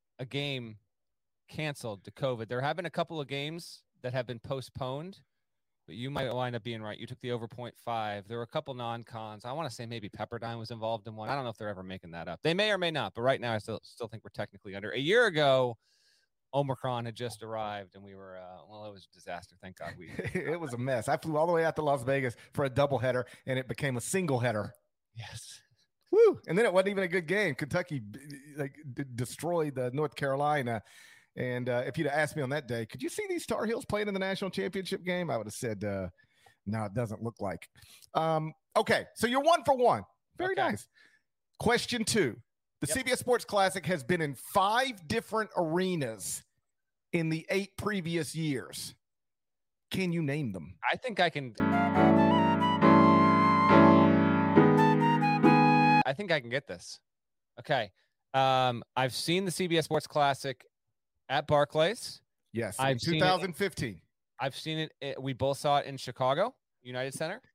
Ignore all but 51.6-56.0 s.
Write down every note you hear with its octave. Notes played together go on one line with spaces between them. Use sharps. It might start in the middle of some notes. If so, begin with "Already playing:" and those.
Already playing: G2 E3 A3 C#4
F5
G2 E3 A3 C#4 F#5
A5
B5
A#5
B5
G2 E3 A3 C#4 C6
G2 E3 A3 C#4
D#3 G#3 B3
A5
A#5
G#5
D#3 G#3 B3 G#5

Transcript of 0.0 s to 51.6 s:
a game canceled to COVID. There have been a couple of games that have been postponed, but you might wind up being right. You took the over 0.5. There were a couple non-cons. I want to say maybe Pepperdine was involved in one. I don't know if they're ever making that up. They may or may not, but right now I still still think we're technically under. A year ago, Omicron had just arrived and we were uh, well, it was a disaster. Thank God we it was a mess. I flew all the way out to Las Vegas for a doubleheader and it became a single header. Yes. Woo! And then it wasn't even a good game. Kentucky like d- destroyed the North Carolina. And uh, if you'd have asked me on that day, could you see these Tar Heels playing in the national championship game? I would have said, uh, no, it doesn't look like. Um, okay, so you're one for one. Very okay. nice. Question two. The yep. CBS Sports Classic has been in five different arenas in the eight previous years. Can you name them? I think I can.